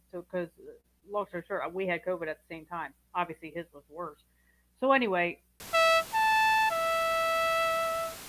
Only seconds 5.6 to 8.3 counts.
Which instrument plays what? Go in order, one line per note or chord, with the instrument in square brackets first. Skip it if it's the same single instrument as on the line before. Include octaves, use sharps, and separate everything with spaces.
[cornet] E5
A5
E5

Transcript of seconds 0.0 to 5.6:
So because long story short, we had COVID at the same time. Obviously his was worse. So anyway,